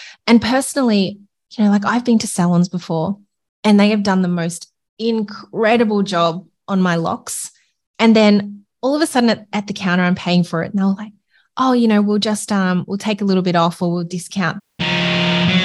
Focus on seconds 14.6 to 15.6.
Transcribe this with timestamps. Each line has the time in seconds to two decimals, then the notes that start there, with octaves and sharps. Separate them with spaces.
14.80 F3 D#4
15.48 F#3